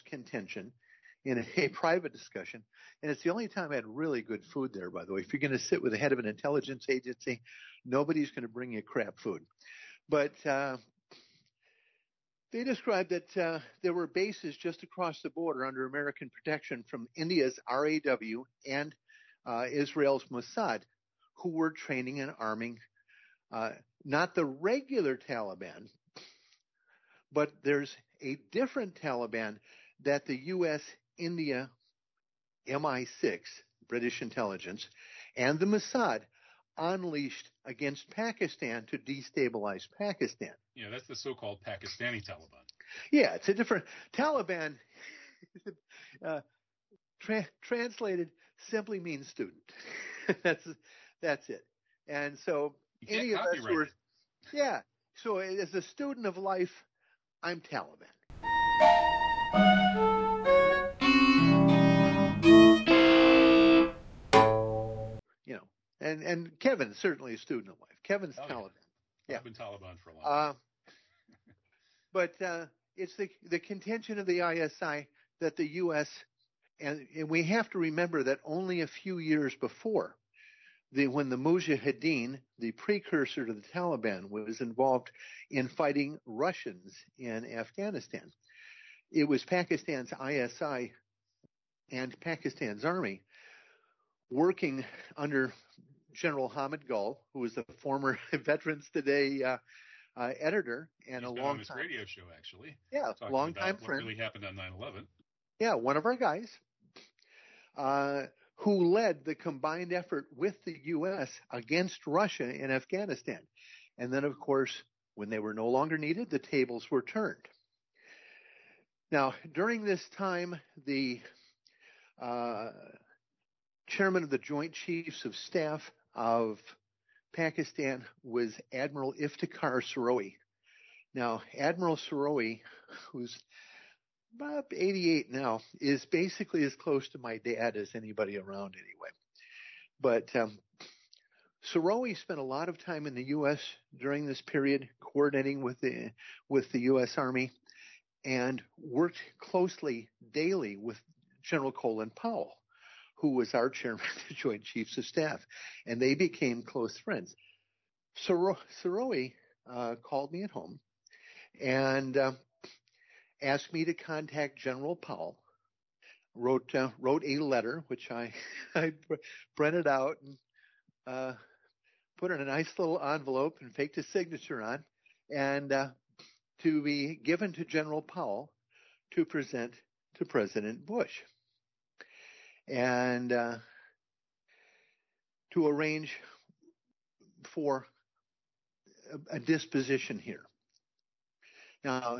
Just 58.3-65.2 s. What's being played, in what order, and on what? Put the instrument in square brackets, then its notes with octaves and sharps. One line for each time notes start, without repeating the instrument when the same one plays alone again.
[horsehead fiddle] A#5
[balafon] D#5 F5 A5
[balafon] F#3 G3 [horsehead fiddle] F#5
[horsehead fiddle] A4
F#4 C#5
[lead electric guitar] C4 [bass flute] C#4 [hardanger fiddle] F#4
[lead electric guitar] B1 E3 [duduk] G3
[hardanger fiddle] D#4
[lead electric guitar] D#2 G#2
[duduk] A3 [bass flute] E4 [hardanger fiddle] D#5
[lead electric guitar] E4 C5
[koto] A2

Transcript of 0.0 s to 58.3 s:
contention in a, private discussion, and it's the only time I had really good food there. By the way, if you're going to sit with the head of an intelligence agency, nobody's going to bring you crap food. But uh, they described that uh, there were bases just across the border under American protection from India's RAW and uh, Israel's Mossad, who were training and arming uh, not the regular Taliban, but there's a different Taliban that the U.S., India, MI6, British intelligence, and the Mossad unleashed against Pakistan to destabilize Pakistan. Yeah, that's the so-called Pakistani Taliban. Yeah, it's a different Taliban. uh, tra- translated simply means student. that's that's it. And so any of us are, yeah. So as a student of life, I'm Taliban.